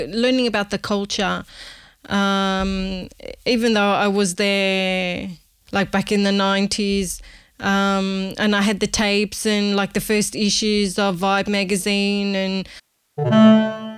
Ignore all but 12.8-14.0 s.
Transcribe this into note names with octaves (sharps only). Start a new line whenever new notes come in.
D3
B2
A3